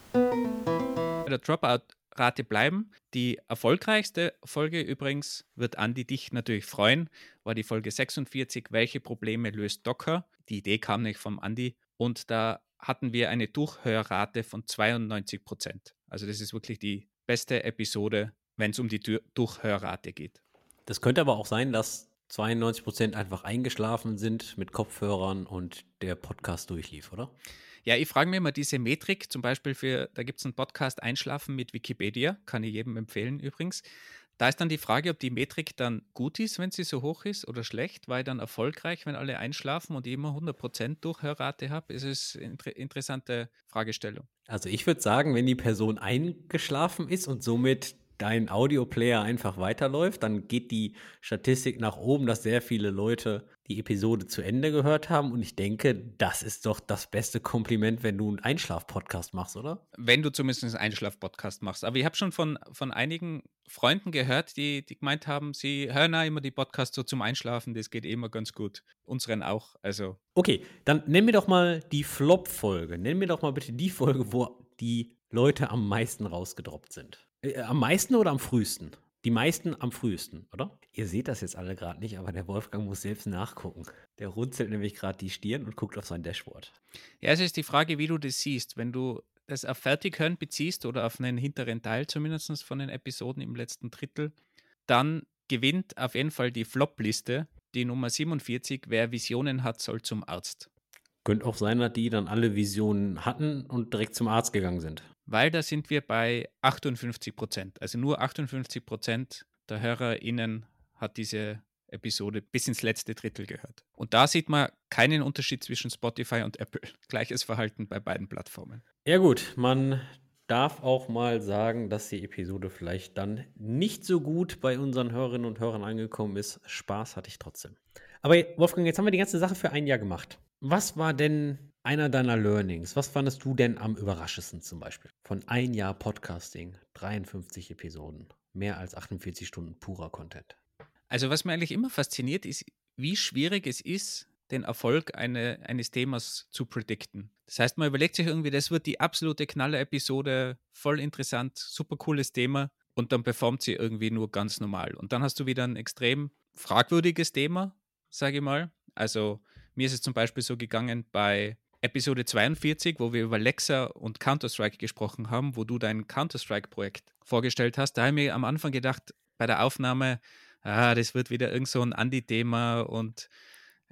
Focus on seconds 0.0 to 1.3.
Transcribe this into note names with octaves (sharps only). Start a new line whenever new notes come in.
B3
A#4
A3
E3
C4
E3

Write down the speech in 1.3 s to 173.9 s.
der Dropout-Rate bleiben, die erfolgreichste Folge übrigens wird Andi dich natürlich freuen, war die Folge 46, welche Probleme löst Docker? Die Idee kam nicht vom Andi und da hatten wir eine Durchhörrate von 92 Prozent. Also das ist wirklich die beste Episode wenn es um die Durchhörrate geht. Das könnte aber auch sein, dass 92 Prozent einfach eingeschlafen sind mit Kopfhörern und der Podcast durchlief, oder? Ja, ich frage mir immer diese Metrik, zum Beispiel für, da gibt es einen Podcast Einschlafen mit Wikipedia, kann ich jedem empfehlen übrigens. Da ist dann die Frage, ob die Metrik dann gut ist, wenn sie so hoch ist oder schlecht, weil dann erfolgreich, wenn alle einschlafen und ich immer 100% Durchhörrate habe. Es ist eine inter interessante Fragestellung. Also ich würde sagen, wenn die Person eingeschlafen ist und somit dein Audioplayer einfach weiterläuft, dann geht die Statistik nach oben, dass sehr viele Leute die Episode zu Ende gehört haben. Und ich denke, das ist doch das beste Kompliment, wenn du einen Einschlaf-Podcast machst, oder? Wenn du zumindest einen Einschlaf-Podcast machst. Aber ich habe schon von, von einigen Freunden gehört, die, die gemeint haben, sie hören auch immer die Podcasts so zum Einschlafen, das geht immer ganz gut. Unseren auch, also. Okay, dann nenn mir doch mal die Flop-Folge. Nenn mir doch mal bitte die Folge, wo die Leute am meisten rausgedroppt sind. Äh, am meisten oder am frühesten? Die meisten am frühesten, oder? Ihr seht das jetzt alle gerade nicht, aber der Wolfgang muss selbst nachgucken. Der runzelt nämlich gerade die Stirn und guckt auf sein Dashboard. Ja, es ist die Frage, wie du das siehst. Wenn du das auf Fertighören beziehst oder auf einen hinteren Teil zumindest von den Episoden im letzten Drittel, dann gewinnt auf jeden Fall die Flop-Liste, die Nummer 47, wer Visionen hat, soll zum Arzt. Könnte auch sein, dass die dann alle Visionen hatten und direkt zum Arzt gegangen sind. Weil da sind wir bei 58 Prozent. Also nur 58 Prozent der HörerInnen hat diese Episode bis ins letzte Drittel gehört. Und da sieht man keinen Unterschied zwischen Spotify und Apple. Gleiches Verhalten bei beiden Plattformen. Ja gut, man darf auch mal sagen, dass die Episode vielleicht dann nicht so gut bei unseren Hörerinnen und Hörern angekommen ist. Spaß hatte ich trotzdem. Aber Wolfgang, jetzt haben wir die ganze Sache für ein Jahr gemacht. Was war denn einer deiner Learnings? Was fandest du denn am überraschendsten zum Beispiel? Von ein Jahr Podcasting, 53 Episoden, mehr als 48 Stunden purer Content. Also was mir eigentlich immer fasziniert, ist, wie schwierig es ist, den Erfolg eine, eines Themas zu predikten. Das heißt, man überlegt sich irgendwie, das wird die absolute Knaller-Episode, voll interessant, super cooles Thema und dann performt sie irgendwie nur ganz normal. Und dann hast du wieder ein extrem fragwürdiges Thema, sage ich mal. Also mir ist es zum Beispiel so gegangen bei Episode 42, wo wir über Lexa und Counter-Strike gesprochen haben, wo du dein Counter-Strike-Projekt vorgestellt hast. Da habe ich mir am Anfang gedacht, bei der Aufnahme, ah, das wird wieder irgend so ein Andi-Thema und